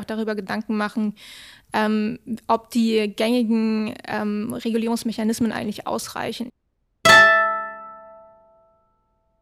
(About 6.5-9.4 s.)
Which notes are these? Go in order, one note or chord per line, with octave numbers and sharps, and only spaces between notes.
E5 A5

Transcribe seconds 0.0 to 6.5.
darüber Gedanken machen, ähm, ob die gängigen ähm, Regulierungsmechanismen eigentlich ausreichen.